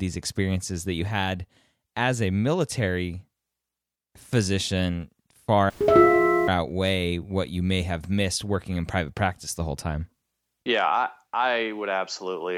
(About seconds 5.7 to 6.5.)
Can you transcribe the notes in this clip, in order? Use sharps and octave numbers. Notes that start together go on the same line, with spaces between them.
G#4
E5
F4